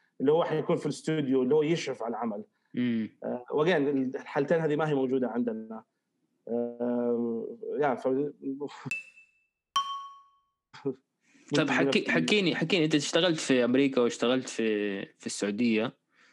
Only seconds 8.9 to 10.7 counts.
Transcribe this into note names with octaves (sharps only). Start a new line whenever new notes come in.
E7
C#6